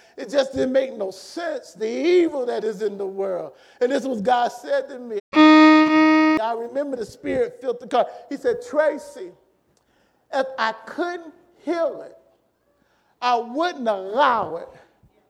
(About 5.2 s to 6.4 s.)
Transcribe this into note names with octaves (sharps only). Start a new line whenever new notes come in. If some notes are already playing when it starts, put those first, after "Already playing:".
D#4
D#4